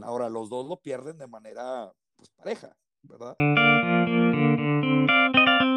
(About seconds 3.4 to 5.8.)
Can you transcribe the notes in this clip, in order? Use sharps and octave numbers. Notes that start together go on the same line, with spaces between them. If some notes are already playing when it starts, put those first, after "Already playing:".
Already playing: D3
A#3 D5 F5
F3
A#3
D3
D3
C4
C4 D5 F5
C4 D#5
D5 F5
C4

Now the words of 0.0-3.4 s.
Ahora, los dos lo pierden de manera pues, pareja, ¿verdad?